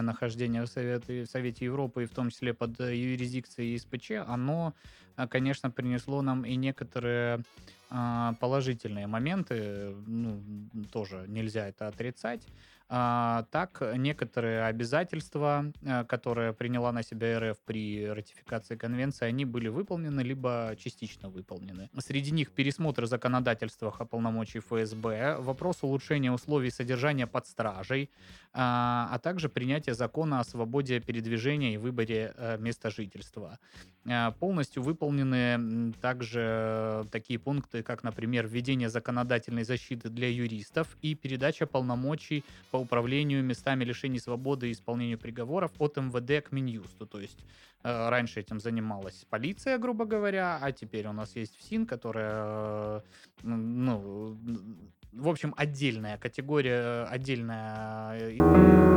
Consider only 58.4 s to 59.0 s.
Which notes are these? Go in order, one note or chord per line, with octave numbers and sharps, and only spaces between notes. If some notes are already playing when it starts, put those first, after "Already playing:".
Already playing: E2 D#3
F#3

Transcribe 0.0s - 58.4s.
нахождения в Совете, в Совете Европы, и в том числе под юрисдикцией СПЧ, оно, э, конечно, принесло нам и некоторые положительные моменты, ну, тоже нельзя это отрицать. А, так, некоторые обязательства, э, которые приняла на себя РФ при ратификации конвенции, они были выполнены, либо частично выполнены. Среди них пересмотр законодательства о полномочий ФСБ, вопрос улучшения условий содержания под стражей, а, а также принятие закона о свободе передвижения и выборе э, места жительства. Э, полностью выполнены также такие пункты, как, например, введение законодательной защиты для юристов и передача полномочий по управлению местами лишений свободы и исполнению приговоров от МВД к Минюсту. То есть э, раньше этим занималась полиция, грубо говоря, а теперь у нас есть ФСИН, которая э, ну, в общем, отдельная категория, отдельная